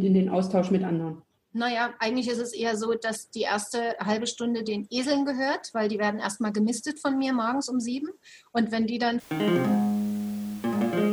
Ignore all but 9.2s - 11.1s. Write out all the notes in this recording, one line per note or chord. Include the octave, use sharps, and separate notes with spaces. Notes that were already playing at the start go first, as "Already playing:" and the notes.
D#3
G#3
F3
C3
G#2
A#2
G#2
A#2
F3
G#3